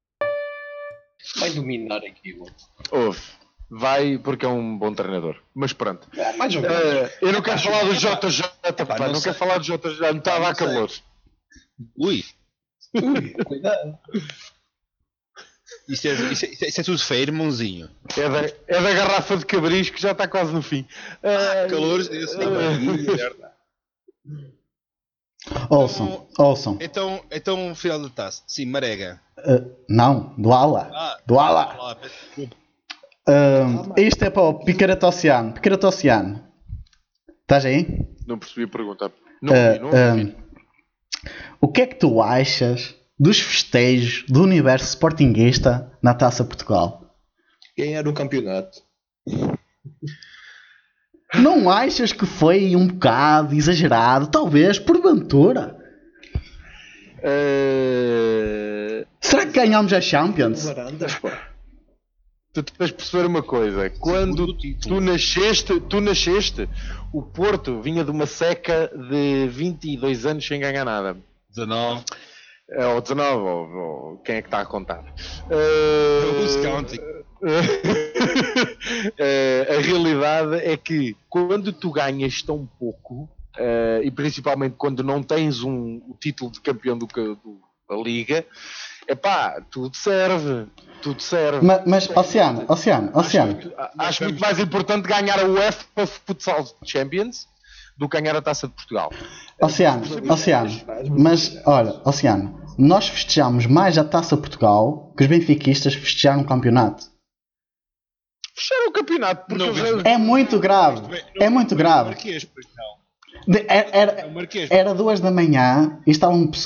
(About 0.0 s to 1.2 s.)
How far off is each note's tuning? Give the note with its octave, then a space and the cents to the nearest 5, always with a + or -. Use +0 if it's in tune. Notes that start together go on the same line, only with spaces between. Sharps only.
D5 -20